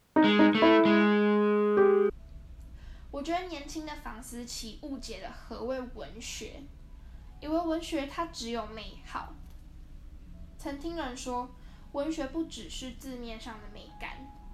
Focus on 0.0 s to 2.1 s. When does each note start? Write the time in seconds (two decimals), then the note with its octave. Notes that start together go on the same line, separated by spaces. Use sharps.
0.16 D#4
0.24 G#3
0.39 D#4
0.55 A3
0.62 E4
0.85 G#3
1.77 G4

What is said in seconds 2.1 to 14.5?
我觉得年轻的房思琪误解了何谓文学，以为文学它只有美好。曾听人说。文学不只是字面上的美感，